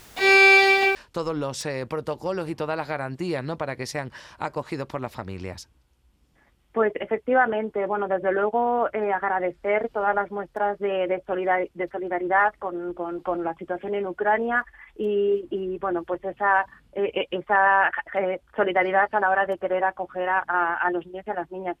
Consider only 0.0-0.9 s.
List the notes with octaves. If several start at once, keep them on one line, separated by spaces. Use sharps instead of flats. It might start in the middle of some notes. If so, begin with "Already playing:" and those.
G4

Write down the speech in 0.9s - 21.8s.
todos los eh, protocolos y todas las garantías, ¿no? Para que sean acogidos por las familias. Pues efectivamente, bueno, desde luego eh, agradecer todas las muestras de, de, solidaridad con, con, la situación en Ucrania y, bueno, pues esa, eh, eh, esa solidaridad a la hora de querer acoger a, a, los niños y a las niñas.